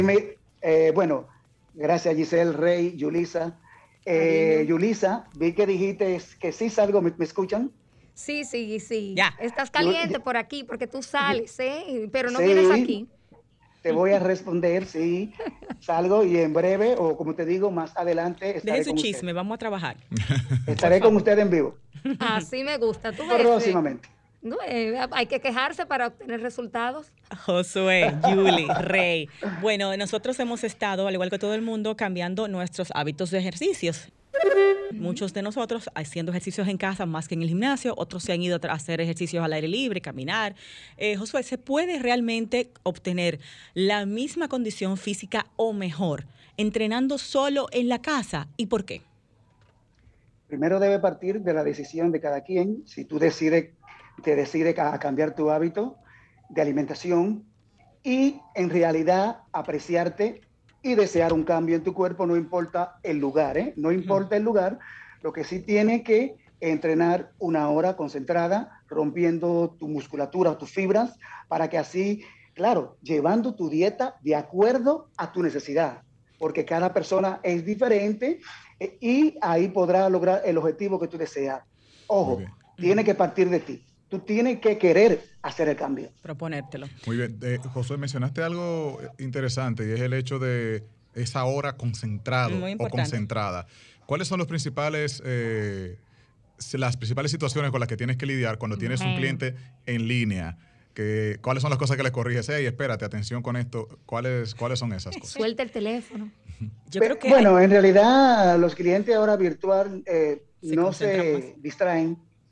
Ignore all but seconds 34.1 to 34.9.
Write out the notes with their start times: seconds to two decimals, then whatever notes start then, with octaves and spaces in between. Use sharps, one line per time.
34.34 C#5
34.39 E5
34.44 G4
34.50 C#5
34.55 G4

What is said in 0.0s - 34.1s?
me- eh, bueno, gracias Giselle, Rey, Yulisa. Eh, Cariño. Yulisa, vi que dijiste que sí salgo, ¿me, me escuchan? Sí, sí, sí. Ya. Estás caliente Yo- por aquí porque tú sales, ¿eh? Pero no Sí. vienes aquí. Te voy a responder, sí, salgo y en breve, o como te digo, más adelante estaré Deje su con usted. chisme, vamos a trabajar. Estaré con usted en vivo, Así me gusta. ¿Tú ves? próximamente. No, eh, hay que quejarse para obtener resultados. Josué, Julie, Rey. Bueno, nosotros hemos estado, al igual que todo el mundo, cambiando nuestros hábitos de ejercicios.